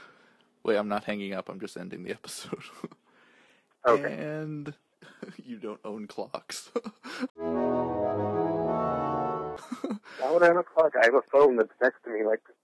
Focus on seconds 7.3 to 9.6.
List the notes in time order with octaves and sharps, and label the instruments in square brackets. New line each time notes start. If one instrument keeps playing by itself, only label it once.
[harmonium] E2 E4 G#4
D#4 F#4
B2
D#4 F#4
G#2
E4 G#4
G#2
D#4 F#4
E3 E4 G#4
E4 G#4
D#2
F#4 A4
C#3
D#2
D#3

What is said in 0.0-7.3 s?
Wait, I'm not hanging up. I'm just ending the episode. Okay. And you don't own clocks.